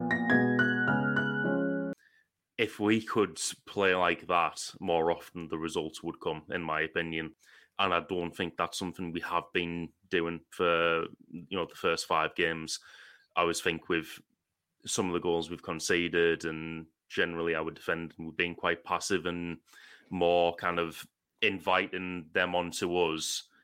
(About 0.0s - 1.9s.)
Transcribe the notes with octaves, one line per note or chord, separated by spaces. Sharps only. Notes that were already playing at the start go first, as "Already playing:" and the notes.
Already playing: A#2 F3 B3
A#6
B2 G#3 B3 G#6
F#6
C#3 G#3 B3 F6
F#6
F3 G#3 C#4